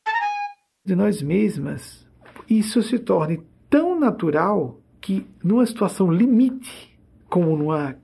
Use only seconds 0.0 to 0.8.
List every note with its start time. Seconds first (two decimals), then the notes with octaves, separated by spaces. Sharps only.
0.06 A5
0.14 A#5
0.21 G#5